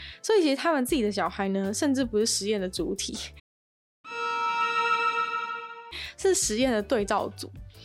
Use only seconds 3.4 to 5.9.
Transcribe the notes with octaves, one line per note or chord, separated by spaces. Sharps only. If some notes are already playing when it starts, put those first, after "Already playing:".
A#4 E6